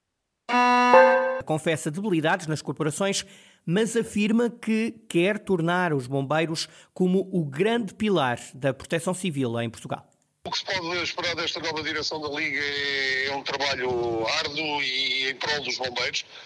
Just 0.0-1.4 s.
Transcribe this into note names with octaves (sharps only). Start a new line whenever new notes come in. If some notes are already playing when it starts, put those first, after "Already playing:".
B3
C5 A5